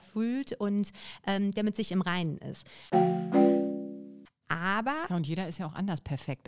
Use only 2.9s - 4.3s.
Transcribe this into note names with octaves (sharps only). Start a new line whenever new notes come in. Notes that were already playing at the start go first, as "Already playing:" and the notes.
D3 F3 A3 F#4 F5 G5
G#3 C#4 F4 B4 D5 G5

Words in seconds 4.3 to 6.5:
Aber. Ja, und jeder ist ja auch anders perfekt.